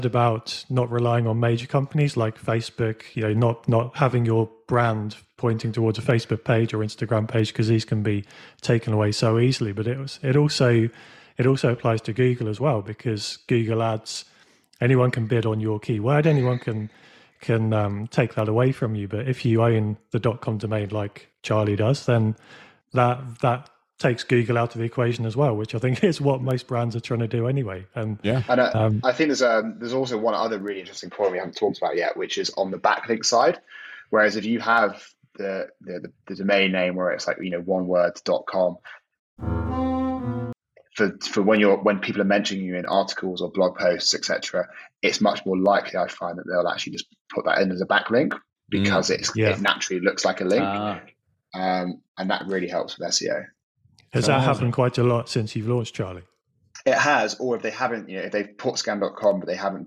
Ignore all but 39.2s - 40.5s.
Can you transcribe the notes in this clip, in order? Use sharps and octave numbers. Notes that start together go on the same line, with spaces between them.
E2 G#2
C4
A#2 B3